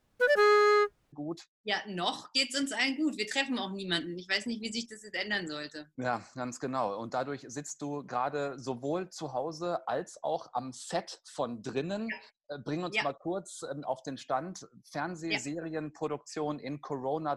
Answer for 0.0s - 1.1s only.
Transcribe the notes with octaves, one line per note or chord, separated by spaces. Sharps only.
B4
D5
G#4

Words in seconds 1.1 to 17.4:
gut? Ja, noch geht's uns allen gut. Wir treffen auch niemanden. Ich weiß nicht, wie sich das jetzt ändern sollte. Ja, ganz genau. Und dadurch sitzt du gerade sowohl zu Hause als auch am Set von drinnen. Ja. Äh, bring uns ja. mal kurz ähm, auf den Stand. Fernsehserienproduktion ja. in Corona